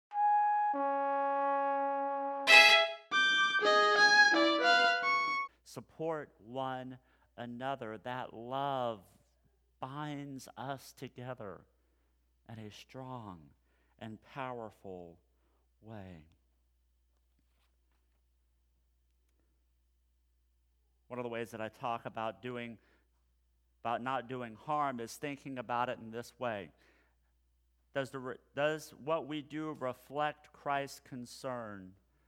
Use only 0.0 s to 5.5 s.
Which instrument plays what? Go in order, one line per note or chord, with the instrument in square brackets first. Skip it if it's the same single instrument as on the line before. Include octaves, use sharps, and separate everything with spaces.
[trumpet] G#5
C#4
[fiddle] G#4 E5
[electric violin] D6 G6
G#4 D#5
G#5
E4 D5
B4 F5
C#6